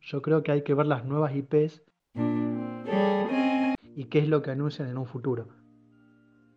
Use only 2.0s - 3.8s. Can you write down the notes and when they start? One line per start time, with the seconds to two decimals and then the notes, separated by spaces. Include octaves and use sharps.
2.16 A#2 D4
2.52 C4
2.86 G3 G#4 A4 C#5
3.27 C4 C#4 D#5 G#5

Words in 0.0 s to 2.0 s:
Yo creo que hay que ver las nuevas IPs